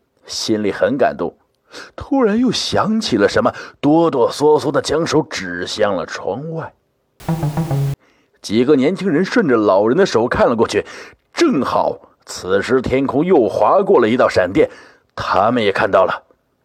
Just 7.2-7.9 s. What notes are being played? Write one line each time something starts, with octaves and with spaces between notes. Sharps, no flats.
E3
D3
E3
C#3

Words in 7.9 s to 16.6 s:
几个年轻人顺着老人的手看了过去，正好此时天空又划过了一道闪电，他们也看到了